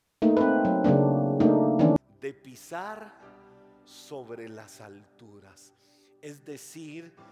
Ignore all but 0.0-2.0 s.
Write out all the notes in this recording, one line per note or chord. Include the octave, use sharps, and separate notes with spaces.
A3 A#3 D#4
C4 B4
F#3
C#3 F#3 A#3 D4
A3 A#3 D4 D#4
D#3 E3 A#3 C#4 D4